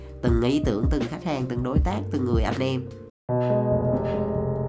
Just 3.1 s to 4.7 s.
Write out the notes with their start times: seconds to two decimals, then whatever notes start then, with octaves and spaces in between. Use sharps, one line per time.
3.29 B2
3.50 G#3
3.71 F1
3.93 C3
4.14 G#3
4.35 F1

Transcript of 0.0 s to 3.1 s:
Từng ý tưởng, từng khách hàng, từng đối tác, từng người anh em.